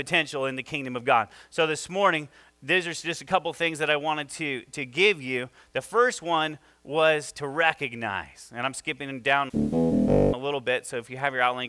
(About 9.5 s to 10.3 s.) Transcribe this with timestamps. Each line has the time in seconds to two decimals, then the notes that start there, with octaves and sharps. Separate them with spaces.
9.53 D1
9.72 E2
9.91 E1
10.07 G1